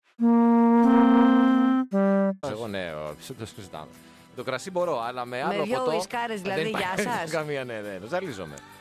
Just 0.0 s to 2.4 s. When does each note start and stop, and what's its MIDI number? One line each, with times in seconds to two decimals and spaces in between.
0.20 1.71 58
0.83 1.80 60
1.92 2.29 55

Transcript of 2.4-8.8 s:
φορές εγώ, ναι, όχι, το συζητάμε. Με το κρασί μπορώ, αλλά με άλλο δυο ποτό. ουισκάρες, δηλαδή, δεν γεια υπάρχει σας. Καμία, ναι, ναι, ζαλίζομαι.